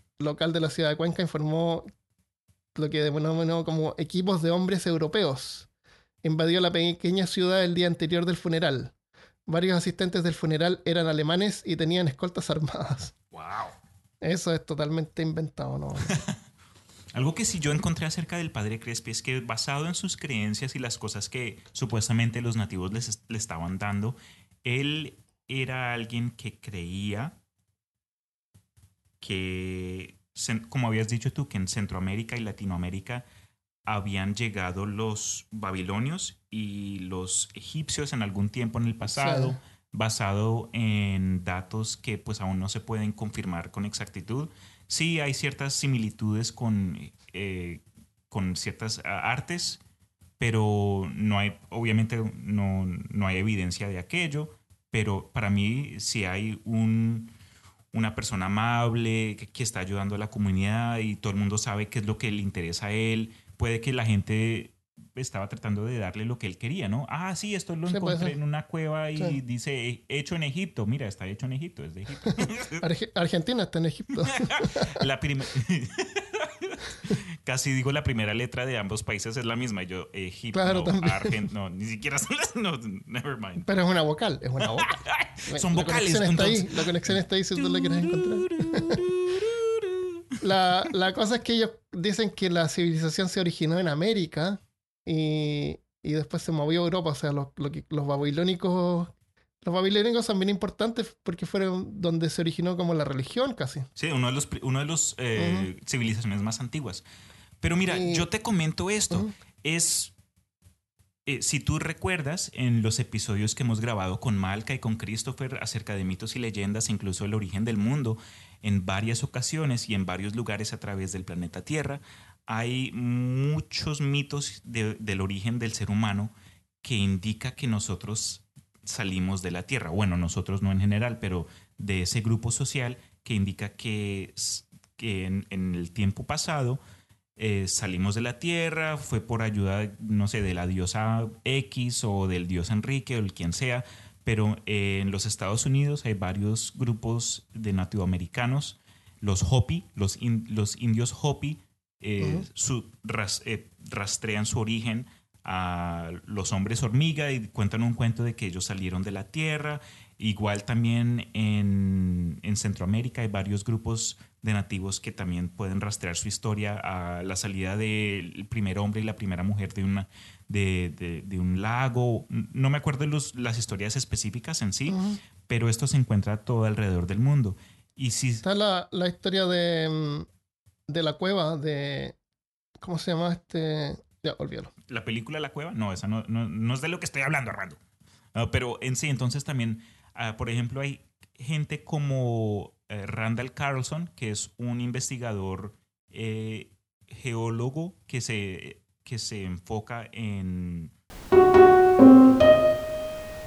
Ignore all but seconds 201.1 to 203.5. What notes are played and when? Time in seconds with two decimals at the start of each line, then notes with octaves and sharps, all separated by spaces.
201.32 F#4
201.54 F#4
201.99 C4
202.40 D#5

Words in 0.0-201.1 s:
local de la ciudad de Cuenca informó lo que denominó como equipos de hombres europeos. Invadió la pequeña ciudad el día anterior del funeral. varios asistentes del funeral eran alemanes y tenían escoltas armadas. ¡Wow! Eso es totalmente inventado, ¿no? Algo que sí yo encontré acerca del padre Crespi es que basado en sus creencias y las cosas que supuestamente los nativos les, le estaban dando, él era alguien que creía que, como habías dicho tú, que en Centroamérica y Latinoamérica habían llegado los babilonios y los egipcios en algún tiempo en el pasado, basado en datos que pues aún no se pueden confirmar con exactitud. Sí hay ciertas similitudes con, eh, con ciertas artes, pero no hay, obviamente no, no hay evidencia de aquello, pero para mí sí hay un, una persona amable que, que, está ayudando a la comunidad y todo el mundo sabe qué es lo que le interesa a él. Puede que la gente estaba tratando de darle lo que él quería, ¿no? Ah, sí, esto lo encontré en una cueva y dice hecho en Egipto. Mira, está hecho en Egipto, es de Egipto. Argentina está en Egipto. la primera. Casi digo la primera letra de ambos países es la misma. Yo, Egipto, claro, no, ni siquiera son las. No, never mind. Pero es una vocal, es una vocal. son vocales. La conexión, está ahí, la conexión está ahí si tú la quieres encontrar. La, la, cosa es que ellos dicen que la civilización se originó en América y, y después se movió a Europa. O sea, los, los babilónicos los babilónicos son bien importantes porque fueron donde se originó como la religión casi. Sí, uno de los, uno de los eh, civilizaciones más antiguas. Pero mira, yo te comento esto. Es, eh, si tú recuerdas, en los episodios que hemos grabado con Malca y con Christopher acerca de mitos y leyendas, incluso el origen del mundo, en varias ocasiones y en varios lugares a través del planeta Tierra, hay muchos mitos del origen del ser humano que indica que nosotros salimos de la Tierra. Bueno, nosotros no en general, pero de ese grupo social que indica que, que en, el tiempo pasado eh, salimos de la Tierra, fue por ayuda, no sé, de la diosa X o del dios Enrique o el quien sea, pero en los Estados Unidos hay varios grupos de nativoamericanos, los Hopi, los, los indios Hopi, eh, eh, rastrean su origen a los hombres hormiga y cuentan un cuento de que ellos salieron de la Tierra. Igual también en, Centroamérica hay varios grupos de nativos que también pueden rastrear su historia a la salida del primer hombre y la primera mujer de, una, de, un lago. No me acuerdo de las historias específicas en sí, pero esto se encuentra todo alrededor del mundo. Y si... Está la, la historia de, mm, de la cueva de... ¿Cómo se llama este? Ya, olvídalo. ¿La película La Cueva? No, esa no, no, es de lo que estoy hablando, Armando. Ah, pero en sí, entonces también, ah, por ejemplo, hay gente como eh, Randall Carlson, que es un investigador eh, geólogo que se, que se enfoca en,